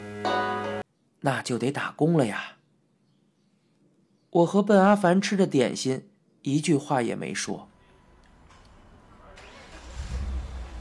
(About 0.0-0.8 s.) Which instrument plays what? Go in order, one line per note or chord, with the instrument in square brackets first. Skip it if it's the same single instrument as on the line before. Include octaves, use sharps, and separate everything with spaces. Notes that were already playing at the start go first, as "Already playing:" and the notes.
Already playing: [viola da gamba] G#2
[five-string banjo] F#3 B3 F#4
F#3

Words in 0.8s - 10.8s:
：“那就得打工了呀。”我和笨阿凡吃着点心，一句话也没说。